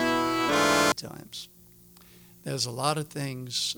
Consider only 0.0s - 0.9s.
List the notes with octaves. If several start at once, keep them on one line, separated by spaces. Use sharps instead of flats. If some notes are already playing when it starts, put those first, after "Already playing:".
Already playing: B2 B3 E4
G#2 E3 A3 D4 F4